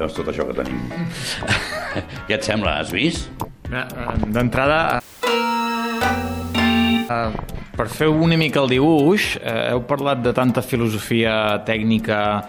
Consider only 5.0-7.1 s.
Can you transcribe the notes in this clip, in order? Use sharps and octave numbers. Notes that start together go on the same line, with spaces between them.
A#3 A#4 B4 E6
F#1 F2 B3 G4
F2 A3 A#3 F4 G4 A4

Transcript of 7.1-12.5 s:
eh, per fer una mica el dibuix, eh, heu parlat de tanta filosofia tècnica